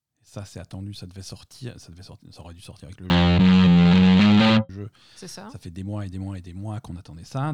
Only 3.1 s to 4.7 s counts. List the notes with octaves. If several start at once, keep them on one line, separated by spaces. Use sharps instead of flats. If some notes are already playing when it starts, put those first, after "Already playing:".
Already playing: F2
F#2
F2
F#2
G#2
A2